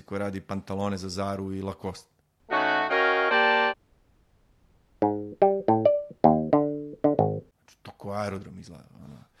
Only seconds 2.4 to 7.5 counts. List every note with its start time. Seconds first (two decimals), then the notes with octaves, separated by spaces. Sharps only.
2.50 C#3 A3 D#4 F#4
2.89 C#4 F#4 A#4 D#5 F5 G5
3.30 A#3 G4 C5 D5 A5
5.02 G#2
5.42 G3
5.68 A2
5.85 D5
6.24 D#2
6.53 D3
7.04 D3
7.19 G#1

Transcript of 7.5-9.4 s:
to ko aerodrom izgleda. Ono.